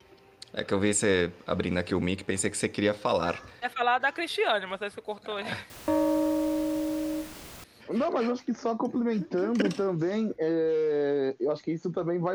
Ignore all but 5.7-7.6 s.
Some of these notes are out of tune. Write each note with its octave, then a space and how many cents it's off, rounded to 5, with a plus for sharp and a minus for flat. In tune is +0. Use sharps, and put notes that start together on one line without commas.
D#4 -5 C#5 +45